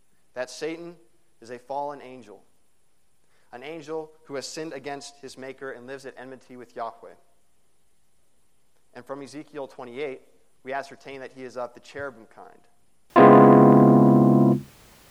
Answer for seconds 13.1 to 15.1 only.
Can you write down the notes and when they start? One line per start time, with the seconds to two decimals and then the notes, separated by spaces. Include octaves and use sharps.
13.16 C#3 G#3 B3 C4 E4 F4